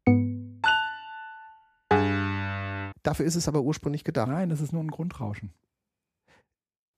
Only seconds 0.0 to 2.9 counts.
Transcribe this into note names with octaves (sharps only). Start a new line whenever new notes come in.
G#2 B3 C#7
A5 F#6 F7
G2 G#4 F#5 G#5